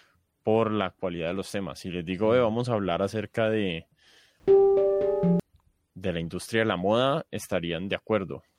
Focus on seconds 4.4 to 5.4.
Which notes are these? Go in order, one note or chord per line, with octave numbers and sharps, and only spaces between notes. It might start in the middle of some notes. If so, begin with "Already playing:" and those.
G4
D5
G#4
F3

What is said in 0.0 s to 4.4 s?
por la cualidad de los temas. Si les digo, vamos a hablar acerca de,